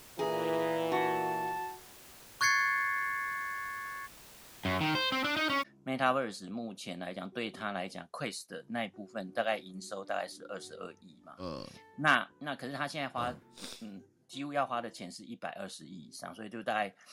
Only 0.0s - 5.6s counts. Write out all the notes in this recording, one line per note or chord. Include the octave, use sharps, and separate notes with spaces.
A#2 E3 G#4 A#5
F#4 A5
C#6 F#6 G#6 A6 C7 C#7
F#2
D#3
C5
C4
D4
D#4
C#4